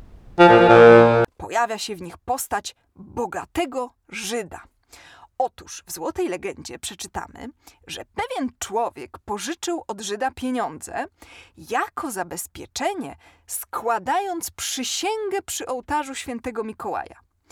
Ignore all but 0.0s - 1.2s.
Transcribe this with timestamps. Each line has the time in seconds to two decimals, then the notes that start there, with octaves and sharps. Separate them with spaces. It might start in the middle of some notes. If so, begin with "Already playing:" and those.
0.39 F3
0.49 A#2
0.59 F3
0.69 A#2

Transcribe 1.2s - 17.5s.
pojawia się w nich postać bogatego Żyda. Otóż w Złotej Legendzie przeczytamy, że pewien człowiek pożyczył od Żyda pieniądze jako zabezpieczenie, składając przysięgę przy ołtarzu świętego Mikołaja.